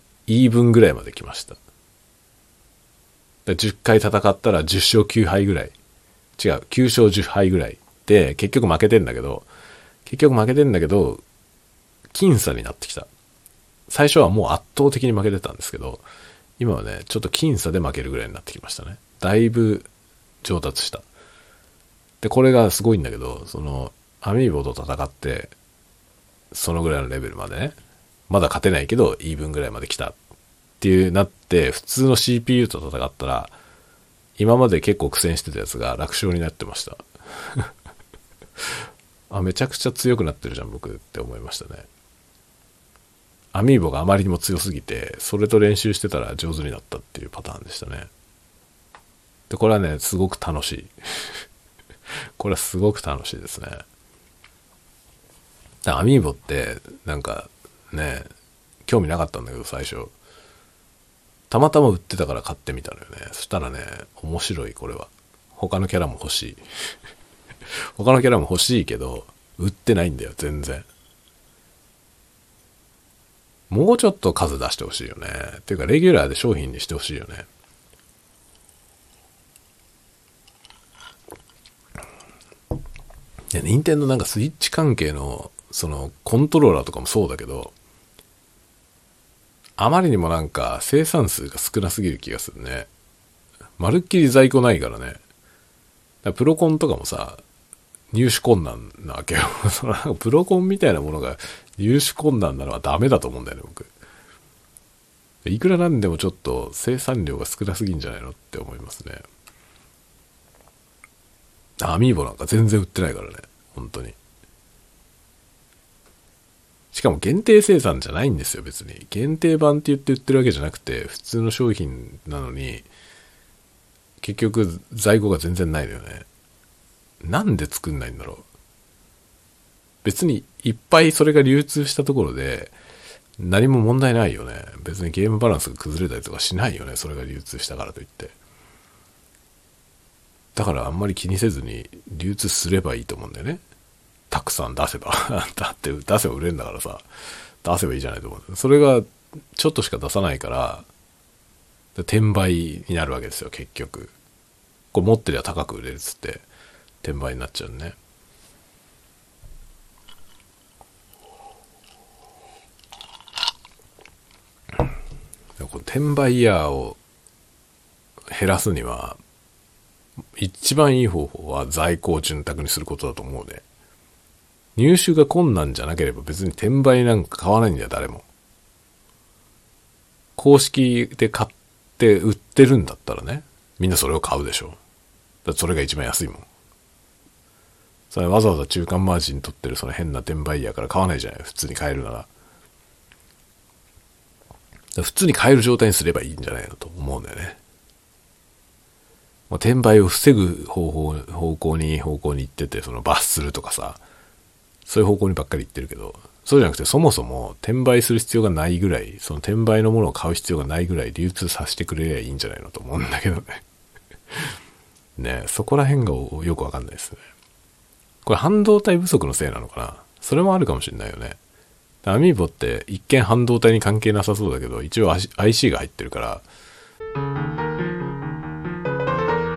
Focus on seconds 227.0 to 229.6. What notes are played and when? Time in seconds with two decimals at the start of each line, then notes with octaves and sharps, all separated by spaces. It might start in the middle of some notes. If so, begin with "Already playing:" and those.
Already playing: A4
227.15 C#3
227.36 D#2
227.58 D#2 A#4
227.79 F3
228.00 C#3
228.22 D#2
228.43 D#2
228.65 F3
228.85 C#3 B4
229.00 B4
229.07 E2 C5
229.18 A4
229.28 E2 A#4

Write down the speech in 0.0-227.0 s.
イーブンぐらいまで来ました。10回戦ったら10勝9敗ぐらい。違う、9勝10敗ぐらい。で、結局負けてんだけど、結局負けてんだけど、僅差になってきた。最初はもう圧倒的に負けてたんですけど、今はね、ちょっと僅差で負けるぐらいになってきましたね。だいぶ上達した。で、これがすごいんだけど、その、アミーボと戦って、そのぐらいのレベルまでね、まだ勝てないけど、イーブンぐらいまで来た っていうなって、普通の CPU と戦ったら、今まで結構苦戦してたやつが楽勝になってました。あ、めちゃくちゃ強くなってるじゃん、僕って思いましたね。アミーボがあまりにも強すぎて、それと練習してたら上手になったっていうパターンでしたね。で、これはね、すごく楽しい。これはすごく楽しいですね。アミーボって、なんかね、興味なかったんだけど、最初。たまたま売ってたから買ってみたのよね。そしたらね、面白い、これは。他のキャラも欲しい。他のキャラも欲しいけど、売ってないんだよ、全然。もうちょっと数出してほしいよね。っていうか、レギュラーで商品にしてほしいよね。で、任天堂なんかスイッチ関係の、その、コントローラーとかもそうだけど、あまりにもなんか生産数が少なすぎる気がするね。まるっきり在庫ないからね。らプロコンとかもさ、入手困難なわけよ。そのプロコンみたいなものが入手困難なのはダメだと思うんだよね、僕。いくらなんでもちょっと生産量が少なすぎんじゃないのって思いますね。アミーボなんか全然売ってないからね、本当に。しかも限定生産じゃないんですよ、別に。限定版って言って売ってるわけじゃなくて、普通の商品なのに、結局在庫が全然ないのよね。なんで作んないんだろう。別にいっぱいそれが流通したところで何も問題ないよね。別にゲームバランスが崩れたりとかしないよね。それが流通したからといって。だからあんまり気にせずに流通すればいいと思うんだよね。たくさん出せば。だって出せば売れるんだからさ、出せばいいじゃないと思う。それがちょっとしか出さないから、転売になるわけですよ、結局。これ持ってりゃ高く売れるっつって、転売になっちゃうね。この転売ヤーを減らすには、一番いい方法は在庫を潤沢にすることだと思うね。入手が困難じゃなければ別に転売なんか買わないんだよ、誰も。公式で買って売ってるんだったらね、みんなそれを買うでしょ。だそれが一番安いもん。それわざわざ中間マージン取ってるその変な転売ヤーから買わないじゃない普通に買えるなら。普通に買える状態にすればいいんじゃないのと思うんだよね。もう転売を防ぐ方法、方向に、方向に行ってて、その罰するとかさ、そういう方向にばっかり行ってるけど、そうじゃなくてそもそも転売する必要がないぐらい、その転売のものを買う必要がないぐらい流通させてくれりゃいいんじゃないのと思うんだけどね。ねそこら辺がよくわかんないですね。これ半導体不足のせいなのかな？それもあるかもしれないよね。アミーボって一見半導体に関係なさそうだけど、一応 IC が入ってるから、